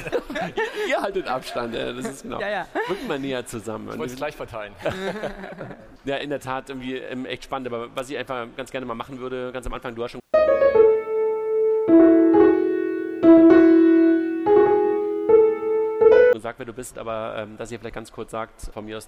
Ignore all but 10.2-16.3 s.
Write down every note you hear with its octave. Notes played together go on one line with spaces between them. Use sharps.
D#5
C#5
C#5
A4
E4
F#4
G#4
F#4
E4
E4
F#4
G#4
F#4
G#4
A4
A4
B4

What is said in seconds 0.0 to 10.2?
ihr, ihr, haltet Abstand. Das ist genau. Ja, ja. Rücken mal näher zusammen. Ich wollte es gleich verteilen. ja, in der Tat irgendwie ähm, echt spannend. Aber was ich einfach ganz gerne mal machen würde, ganz am Anfang, du hast schon